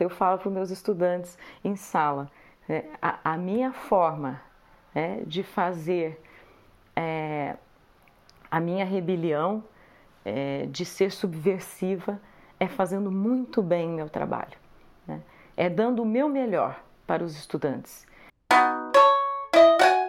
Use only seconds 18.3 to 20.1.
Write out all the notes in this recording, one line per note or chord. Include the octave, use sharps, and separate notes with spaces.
B3 D#4 F#4
A4 C#5
E4 D#5
F#4 F#5 G#5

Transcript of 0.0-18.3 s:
Eu falo para os meus estudantes em sala: é, a, a, minha forma é, de fazer é, a minha rebelião, é, de ser subversiva, é fazendo muito bem meu trabalho, né? é dando o meu melhor para os estudantes